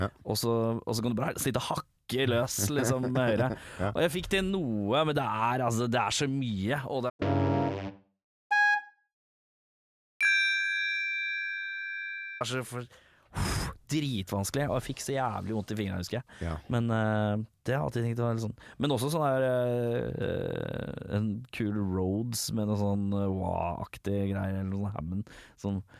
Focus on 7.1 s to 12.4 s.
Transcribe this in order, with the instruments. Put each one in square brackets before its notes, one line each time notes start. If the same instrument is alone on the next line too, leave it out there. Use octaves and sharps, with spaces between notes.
[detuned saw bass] G2 [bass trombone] C#3 [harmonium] A#3 E4 A#4
[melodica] G#5
[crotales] G6 G#6 D7